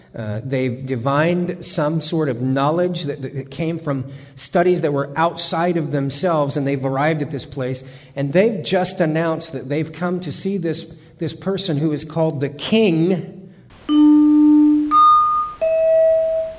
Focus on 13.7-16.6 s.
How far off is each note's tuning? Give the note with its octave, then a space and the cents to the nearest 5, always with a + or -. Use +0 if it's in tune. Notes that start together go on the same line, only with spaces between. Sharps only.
D4 +35
D#6 -30
E5 -35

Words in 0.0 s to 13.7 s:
Uh, they've divined some sort of knowledge that, that, came from studies that were outside of themselves, and they've arrived at this place. And they've just announced that they've come to see this, this person who is called the King